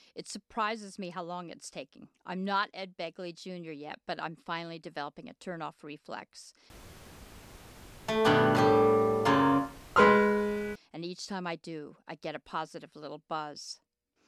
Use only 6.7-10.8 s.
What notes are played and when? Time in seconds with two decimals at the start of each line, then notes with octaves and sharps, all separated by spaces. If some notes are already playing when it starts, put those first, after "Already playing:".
8.08 A3
8.24 G2 B2 D#3 B3 D4 G4
8.55 A2 G3 G4
9.25 F#2 C#3 A#3 F4
9.96 G#3 B4 C6 F6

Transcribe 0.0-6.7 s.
It surprises me how long it's taking. I'm not Ed Begley Jr. yet, but I'm finally developing a turn off reflex.